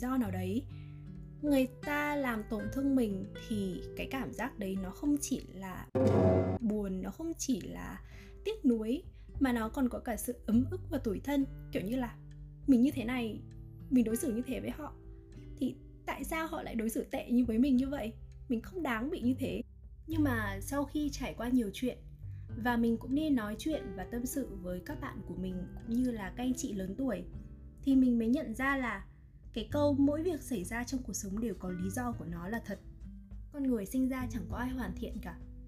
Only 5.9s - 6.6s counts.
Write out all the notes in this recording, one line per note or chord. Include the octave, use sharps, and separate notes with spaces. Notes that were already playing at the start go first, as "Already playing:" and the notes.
C3
C#3
A#2
C#3
F#2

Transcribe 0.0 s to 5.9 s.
do nào đấy, người ta làm tổn thương mình, thì cái cảm giác đấy nó không chỉ là